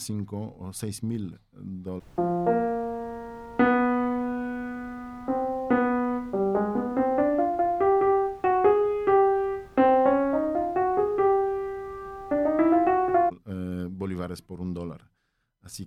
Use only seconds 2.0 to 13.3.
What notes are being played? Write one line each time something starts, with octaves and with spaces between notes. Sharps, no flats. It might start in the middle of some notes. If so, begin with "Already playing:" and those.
F3
A#3
B3
C4
B3
G3
G#3
B3
C4
D4
F4
F4
G4
G4
F#4
G#4
G4
C4
C#4
D#4
F4
F#4
G#4
G4
D4
D#4
E4
F4
F#4
F#4
F4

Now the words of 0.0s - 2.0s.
5 o 6 mil